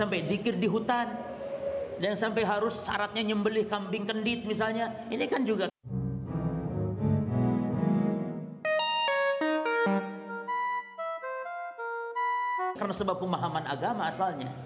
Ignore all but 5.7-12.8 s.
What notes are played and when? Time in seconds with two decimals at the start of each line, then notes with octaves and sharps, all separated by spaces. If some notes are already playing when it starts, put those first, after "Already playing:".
5.85 C2 F#2
6.26 B1 F2 D#3 E3
6.68 D#2 G#2 F#3
6.98 G1 D2 G#2 D3 G#3 A3
7.28 B1 B2 E3 F#3 G#3 B3
7.73 D#3 E3 F#3 G#3 A#3 B3
8.65 D#5
8.79 A#5
9.08 C#5
9.41 D#4
9.65 A#4
9.86 G3
10.28 A#4
10.48 B5
10.98 E5
11.23 C5
11.45 F5
11.78 A#4
12.16 B5
12.58 F#4